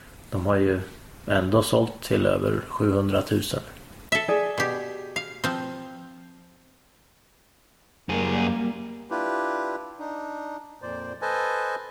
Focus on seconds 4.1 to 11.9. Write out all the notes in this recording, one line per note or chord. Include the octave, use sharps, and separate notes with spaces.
A4 E5
G#4 D5
B2 G4
F5
F3 C4
F#2 G3 A#3 G#4
D4 E4 F4 G4 B4
D4 D#4
F2 A#2 C5 D5
A4 B4 C5 D#5 G#5 A5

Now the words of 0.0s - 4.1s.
de har ju ändå sålt till över 700 000